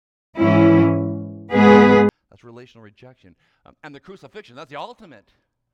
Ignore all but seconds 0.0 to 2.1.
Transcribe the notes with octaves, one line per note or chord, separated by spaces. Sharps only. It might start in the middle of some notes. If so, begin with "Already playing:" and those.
G#2 E3 C#4 E4
G#2 G#3 B3 G#4 B4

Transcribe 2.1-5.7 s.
that's relational rejection. Um, and the crucifixion, that's the ultimate